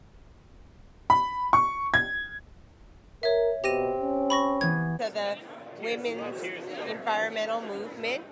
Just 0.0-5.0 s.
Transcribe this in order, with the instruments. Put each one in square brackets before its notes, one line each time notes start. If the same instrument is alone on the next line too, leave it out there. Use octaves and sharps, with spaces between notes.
[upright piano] B5
C#6
G#6
[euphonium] A#4 [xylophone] C#5 E5
[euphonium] B2 [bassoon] C4 [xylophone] G4 A#6 D#7
[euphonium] C#4
[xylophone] B5 C#6 A#6
[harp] E3 B3 [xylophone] G#6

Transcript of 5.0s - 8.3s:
of the women's environmental movement.